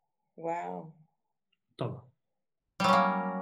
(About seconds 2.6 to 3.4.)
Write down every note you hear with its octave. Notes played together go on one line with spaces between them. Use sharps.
F#3 G3 A#3 C#4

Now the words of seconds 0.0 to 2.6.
Wow. Todo.